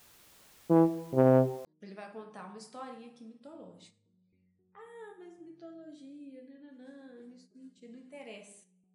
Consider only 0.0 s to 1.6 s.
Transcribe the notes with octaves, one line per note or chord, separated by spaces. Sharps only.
E3
C3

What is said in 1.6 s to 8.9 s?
Ele vai contar uma historinha aqui mitológica. Ah, mas mitologia, nananã, isso não interessa.